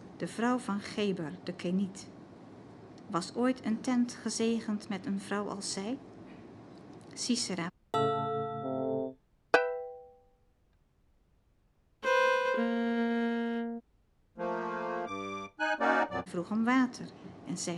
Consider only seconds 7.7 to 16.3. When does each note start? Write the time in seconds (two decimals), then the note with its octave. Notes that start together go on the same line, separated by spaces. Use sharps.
7.94 A2 C#3 A3 A4 F5 E6
8.63 C3
9.54 B4 E5 G5
12.04 B4 C5
12.56 A#3
14.38 F3 A3 A#3
15.07 G2 D6
15.60 D#4 G#5 F#6
15.80 A#3 C#4 D#4 F#4 D5
16.11 F2 A#2 F#3 D5